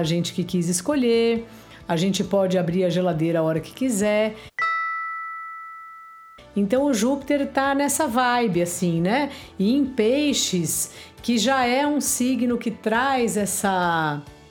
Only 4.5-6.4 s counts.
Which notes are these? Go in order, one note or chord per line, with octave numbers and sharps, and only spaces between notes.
E6 B6